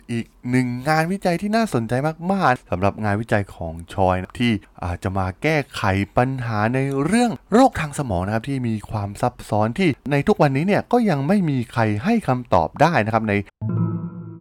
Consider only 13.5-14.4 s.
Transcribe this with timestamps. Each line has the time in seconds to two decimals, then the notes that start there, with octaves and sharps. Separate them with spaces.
13.62 A2
13.69 F3
13.77 E3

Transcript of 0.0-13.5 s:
อีกหนึ่งงานวิจัยที่น่าสนใจมากๆสำหรับงานวิจัยของชอยที่อาจจะมาแก้ไขปัญหาในเรื่องโรคทางสมองนะครับที่มีความซับซ้อนที่ในทุกวันนี้เนี่ยก็ยังไม่มีใครให้คำตอบได้นะครับใน